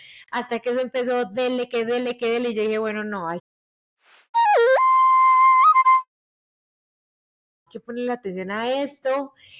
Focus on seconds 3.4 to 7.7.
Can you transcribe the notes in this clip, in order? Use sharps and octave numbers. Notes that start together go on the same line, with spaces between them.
A#5
G#5
A#4
C5
C6
D#6
C6
C6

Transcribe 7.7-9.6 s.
que ponerle atención a esto.